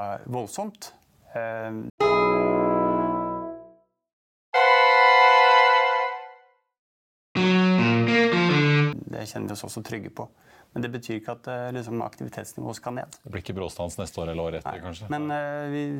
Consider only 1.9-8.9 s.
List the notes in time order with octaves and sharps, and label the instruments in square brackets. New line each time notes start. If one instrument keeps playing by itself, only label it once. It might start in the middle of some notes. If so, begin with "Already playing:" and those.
[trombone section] B1 E4 [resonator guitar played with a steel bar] G#4
[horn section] B4 C5 F5 F#5 A5 B5
[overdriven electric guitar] F#3
A#2
A#3
F3
D3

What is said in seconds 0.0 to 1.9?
voldsomt, eh,